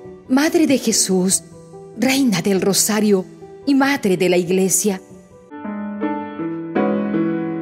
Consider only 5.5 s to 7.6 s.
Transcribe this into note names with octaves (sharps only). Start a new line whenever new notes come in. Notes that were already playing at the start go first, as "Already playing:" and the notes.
Already playing: D4 A4
G#3
D4 A4
E3
G#3 C#4 F#4 B4
E3